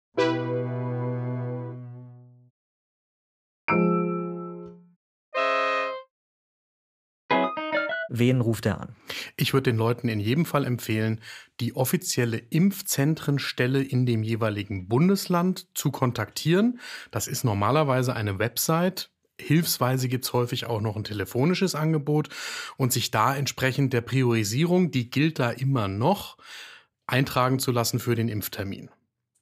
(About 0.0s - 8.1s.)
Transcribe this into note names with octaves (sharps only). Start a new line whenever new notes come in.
B2 E4 G4 B4
F3 G#3 E6 D7
C#3 C5 D#5 E5
F#3 C4 E4 G#4 B4
D#6
D#4
D#4 D5 F6
E5 F#6